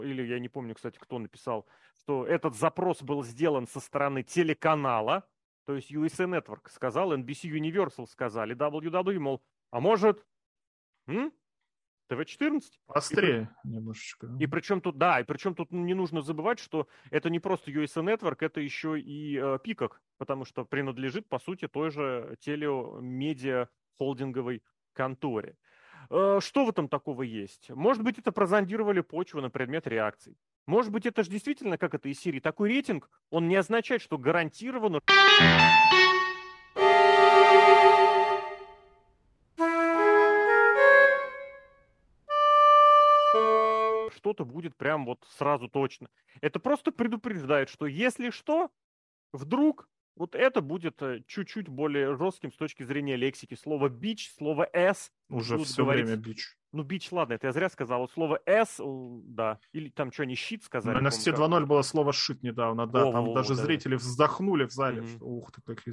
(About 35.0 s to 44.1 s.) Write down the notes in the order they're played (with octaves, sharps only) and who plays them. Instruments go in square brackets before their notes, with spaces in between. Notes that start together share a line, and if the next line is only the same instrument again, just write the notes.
[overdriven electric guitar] G4
G#4
E2
A5
F#4
[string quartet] G4 G#4 D#5 F5 A5
[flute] E4
[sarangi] G#4
[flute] A#4
[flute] C5 [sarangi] C#5
[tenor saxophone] D5
A3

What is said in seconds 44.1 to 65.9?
что-то будет прям вот сразу точно. Это просто предупреждает, что если что, вдруг вот это будет э, чуть-чуть более жестким с точки зрения лексики. Слово бич, слово s. Уже все говорить... время бич. Ну, бич, ладно, это я зря сказал. Вот слово s, да. Или там что, они щит сказали? На NXT 2.0 было слово шит недавно, да. О, там о, даже да. зрители вздохнули в зале. Mm-hmm. Что, ух ты, какие